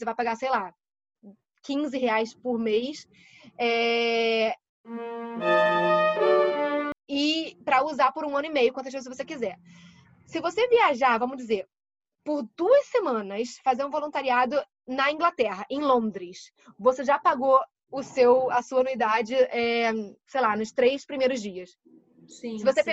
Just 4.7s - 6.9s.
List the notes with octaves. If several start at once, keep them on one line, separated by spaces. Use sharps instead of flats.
A#3
F3 D#5 A5
D#5
F#4 A4 D5
D4